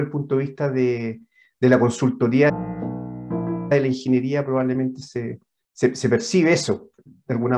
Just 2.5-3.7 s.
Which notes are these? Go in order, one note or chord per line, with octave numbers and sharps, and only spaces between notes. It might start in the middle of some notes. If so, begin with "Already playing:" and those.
Already playing: B1 A#2 F3
B1 B2
A#1 A#2 F3 E4
E4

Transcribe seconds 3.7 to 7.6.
de la ingeniería, probablemente se, se, se percibe eso, de alguna